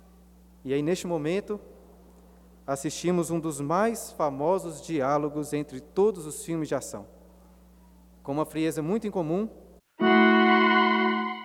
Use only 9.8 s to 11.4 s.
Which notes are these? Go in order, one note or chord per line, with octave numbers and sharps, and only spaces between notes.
A3 E4 F#4 F#5 B5 C6